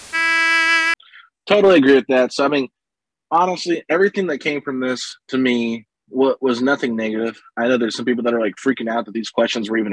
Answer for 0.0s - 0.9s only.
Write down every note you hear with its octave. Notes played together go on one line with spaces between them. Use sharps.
E4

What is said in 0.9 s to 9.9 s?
Totally agree with that. So, I mean, honestly, everything that came from this to me was nothing negative. I know there's some people that are like freaking out that these questions were even